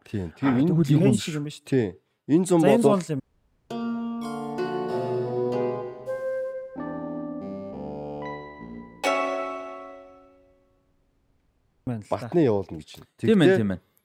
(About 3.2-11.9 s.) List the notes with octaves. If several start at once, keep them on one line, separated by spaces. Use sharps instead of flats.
A#3
D3 F5 C6 C#6
F3 F#4
D2 B2 F3 A3
B3
G#3 G4
C5
E2 C4 D4 D5
G2
D2
B5 B6
A#1
C#4 F#4 C#5 E5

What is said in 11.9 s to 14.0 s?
батны явуулна гэж байна. Тийм ээ, тийм ээ.